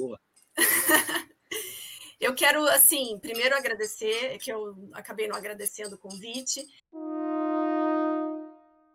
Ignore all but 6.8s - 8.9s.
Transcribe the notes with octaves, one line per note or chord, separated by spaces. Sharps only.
D#4 F4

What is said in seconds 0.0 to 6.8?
boa. eu quero, assim, primeiro agradecer, que eu acabei não agradecendo o convite,